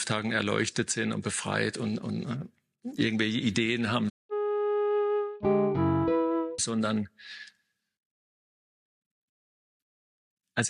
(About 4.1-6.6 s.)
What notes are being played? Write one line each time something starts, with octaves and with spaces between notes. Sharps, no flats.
G#4
D3 G#3 G4
F#2 C#3 E4
B4